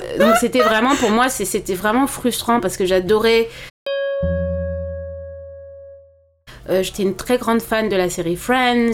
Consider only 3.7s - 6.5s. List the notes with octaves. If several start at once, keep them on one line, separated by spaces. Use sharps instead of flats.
C#5
E2 F3